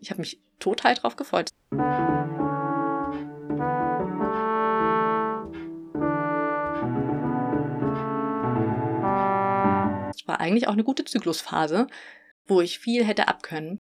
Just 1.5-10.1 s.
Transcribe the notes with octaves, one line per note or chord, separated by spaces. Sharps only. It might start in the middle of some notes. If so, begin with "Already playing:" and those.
C#3
D3 B3
E3
D3
D3 C#4
D3
E3 B3
E3
F#3
G3 A3
E3
D3
E3 D4
B2
C#3
D3
E3 B3
D3
C#3 A3
B2
A2
B2
G3
G2
G2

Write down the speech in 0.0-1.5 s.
Ich habe mich total drauf gefreut.